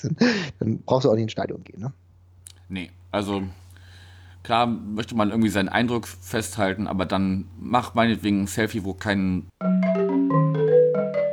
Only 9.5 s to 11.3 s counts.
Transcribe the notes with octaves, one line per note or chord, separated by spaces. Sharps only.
F#3
E5
G4
C#4
D#3
A4
B4
G3
D5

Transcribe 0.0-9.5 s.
sind. Dann brauchst du auch nicht ins Stadion gehen, ne? Nee, also klar möchte man irgendwie seinen Eindruck festhalten, aber dann mach meinetwegen ein Selfie, wo kein